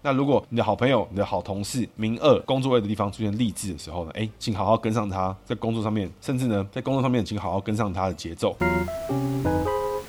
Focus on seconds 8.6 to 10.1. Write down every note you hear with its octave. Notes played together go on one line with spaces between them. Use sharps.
E2 F#3 F4 A#5 F6 C7
E5
C3 C#4 G4
G1 F2 D#4 B4 G#5
G#4 C5 B5